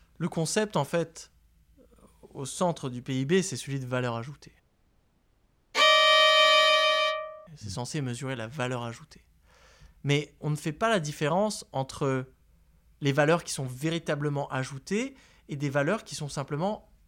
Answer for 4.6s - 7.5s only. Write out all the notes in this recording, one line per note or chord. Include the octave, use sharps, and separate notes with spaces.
D5 D#5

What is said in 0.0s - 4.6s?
le concept, en fait, au centre du PIB, c'est celui de valeur ajoutée.